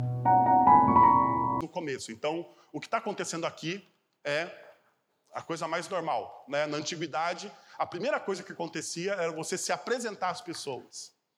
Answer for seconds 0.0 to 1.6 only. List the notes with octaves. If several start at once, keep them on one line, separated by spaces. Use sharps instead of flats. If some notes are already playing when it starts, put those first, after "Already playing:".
Already playing: B2
F#5 A#5
F#5 A#5
G#5 B5
A#2 C#6
B5
A#5 C#6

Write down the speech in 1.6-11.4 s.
no começo. Então, o que está acontecendo aqui é a coisa mais normal. Né? Na antiguidade, a primeira coisa que acontecia era você se apresentar às pessoas.